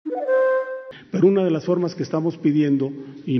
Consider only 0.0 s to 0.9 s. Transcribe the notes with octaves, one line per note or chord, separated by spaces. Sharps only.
D#4
B4
F#5
D5
C5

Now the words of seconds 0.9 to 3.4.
Pero una de las formas que estamos pidiendo, y